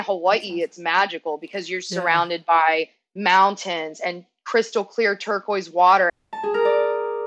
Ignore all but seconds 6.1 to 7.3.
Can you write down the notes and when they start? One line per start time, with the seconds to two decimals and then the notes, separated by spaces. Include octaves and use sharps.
6.33 A5
6.43 G#4
6.54 A#4
6.65 D5